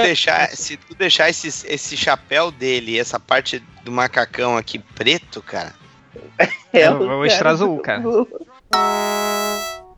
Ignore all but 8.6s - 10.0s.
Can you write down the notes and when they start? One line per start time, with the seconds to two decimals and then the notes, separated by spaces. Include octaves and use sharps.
8.73 G#3 F#4 E5 A#5 E6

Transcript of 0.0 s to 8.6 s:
deixar, se tu deixar esse, esse chapéu dele, essa parte do macacão aqui preto, cara, É, o o cara extra azul, cara.